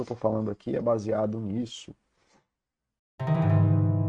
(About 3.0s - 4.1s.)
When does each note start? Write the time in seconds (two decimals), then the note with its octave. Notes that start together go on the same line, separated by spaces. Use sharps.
3.19 C3
3.27 D#3
3.34 E3
3.42 G#2
3.49 E3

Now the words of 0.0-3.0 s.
eu estou falando aqui é baseado nisso.